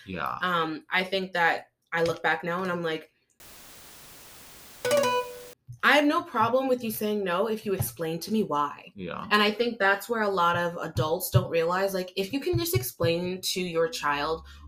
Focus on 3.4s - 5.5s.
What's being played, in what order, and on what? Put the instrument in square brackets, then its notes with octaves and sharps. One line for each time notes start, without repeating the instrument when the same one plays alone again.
[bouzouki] B3
D5
C#5
B4